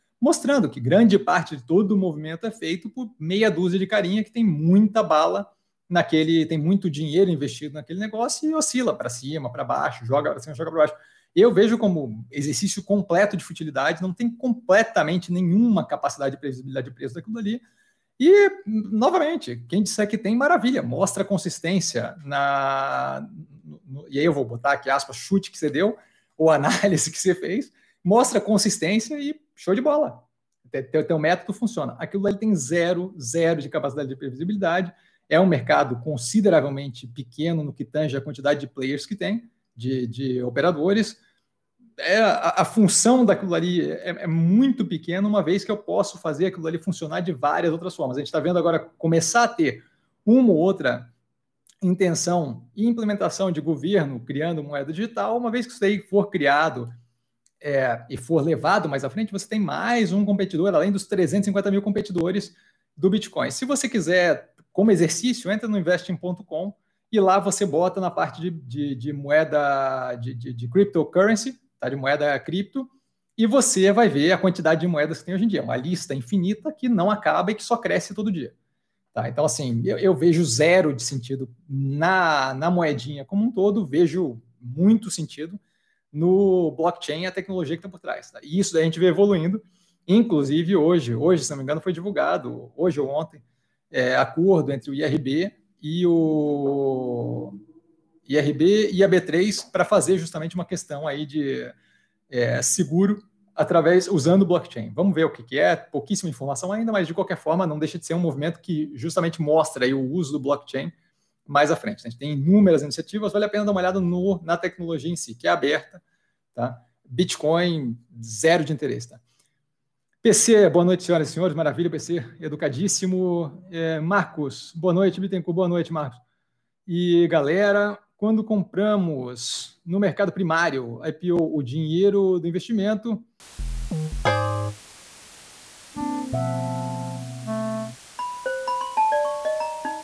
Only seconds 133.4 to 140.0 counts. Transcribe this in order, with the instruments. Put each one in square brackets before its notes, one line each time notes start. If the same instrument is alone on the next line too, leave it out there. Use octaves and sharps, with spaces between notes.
[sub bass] E1
D#3
F1
[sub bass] G#2 [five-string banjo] G#4 C5 D5
[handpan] A#3 C4 [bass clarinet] D4
[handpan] B2 E5 F#5 [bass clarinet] F3
[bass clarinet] A3
[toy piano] B5
C5
B5
C6
A5
D5
C#6
D#5
A#5
D#4